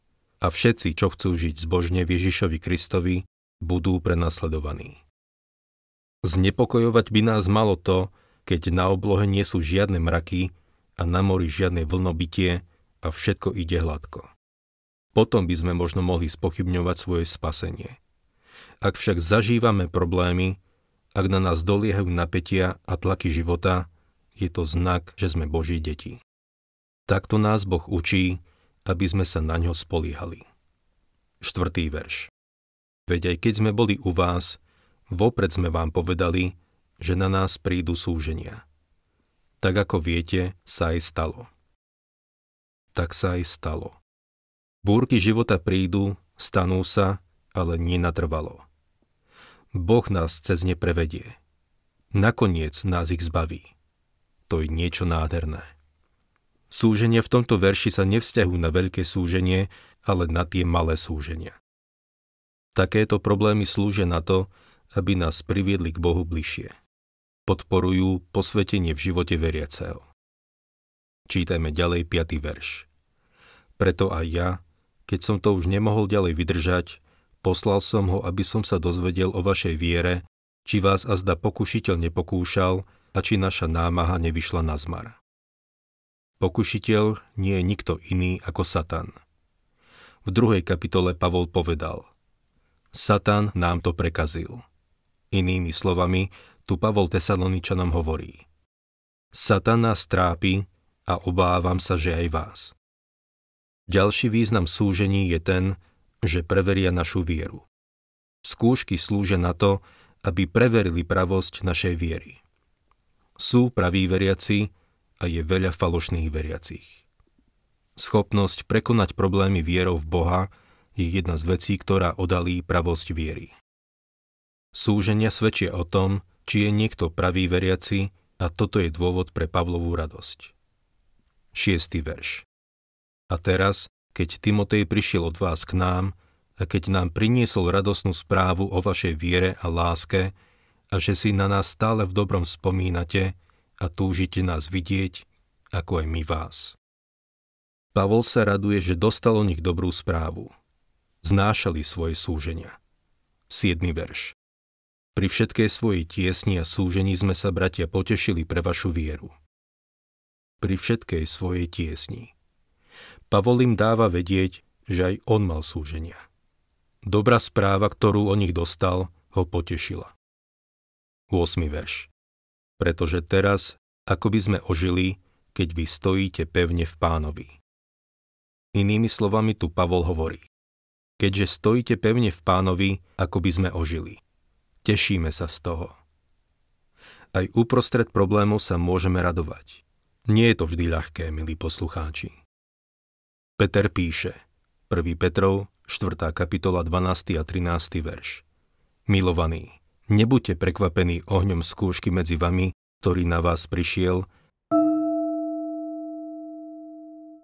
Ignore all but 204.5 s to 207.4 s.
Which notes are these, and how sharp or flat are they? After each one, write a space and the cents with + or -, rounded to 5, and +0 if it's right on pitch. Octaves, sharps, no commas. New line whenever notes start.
D#4 +0 E5 +25 E6 +0